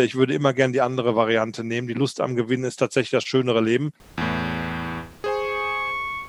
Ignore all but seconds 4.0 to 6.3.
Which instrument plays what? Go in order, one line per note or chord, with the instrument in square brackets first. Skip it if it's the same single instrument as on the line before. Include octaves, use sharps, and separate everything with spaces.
[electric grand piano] E2 A2
[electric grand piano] G#4 C5 G#5 [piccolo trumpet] C#6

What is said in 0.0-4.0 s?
Ich würde immer gern die andere Variante nehmen. Die Lust am Gewinnen ist tatsächlich das schönere Leben.